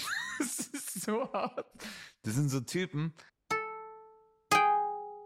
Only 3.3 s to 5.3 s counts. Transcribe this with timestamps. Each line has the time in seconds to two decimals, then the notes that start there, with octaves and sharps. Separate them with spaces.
3.51 A4
4.51 G#4 G5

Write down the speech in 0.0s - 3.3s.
Das ist so hart. Das sind so Typen,